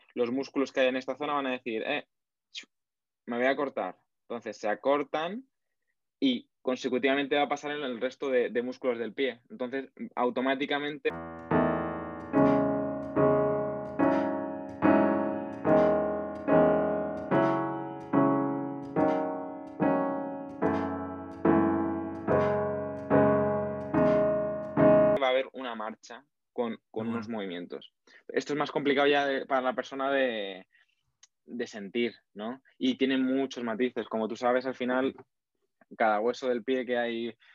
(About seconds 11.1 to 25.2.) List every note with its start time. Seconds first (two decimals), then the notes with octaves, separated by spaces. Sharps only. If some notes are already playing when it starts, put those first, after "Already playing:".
Already playing: E2
11.51 E2 D#3 A3
12.33 E2 C#3 G#3 C#4
13.16 E2 C#3 G#3 C#4
13.99 G#2 F#3 C#4 E4
14.82 G#2 F#3 C#4 E4
15.65 E2 D#3 G#3 C#4
16.48 E2 D#3 G#3 C#4
17.31 C#3 F#3 C#4 E4
18.13 C#3 F#3 C#4 E4
18.96 D#3 F#3 C#4
19.80 D#3 F#3 C#4
20.62 F#2 E3 A3 E4
21.45 F#2 E3 A3 E4
22.28 F#2 C#3 G#3 B3
23.10 F#2 C#3 G#3 B3
23.93 E2 C#3 G#3 D#4
24.77 E2 C#3 G#3 D#4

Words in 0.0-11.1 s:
los músculos que hay en esta zona van a decir, eh, me voy a cortar. Entonces se acortan y consecutivamente va a pasar en el resto de, músculos del pie. Entonces, automáticamente